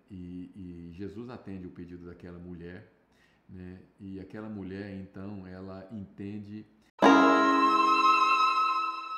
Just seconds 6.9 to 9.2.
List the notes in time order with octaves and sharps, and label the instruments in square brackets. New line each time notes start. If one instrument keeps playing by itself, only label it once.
[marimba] G#3 C#4 F#5 [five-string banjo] E4 G#4 A#4 [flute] C6 [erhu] E6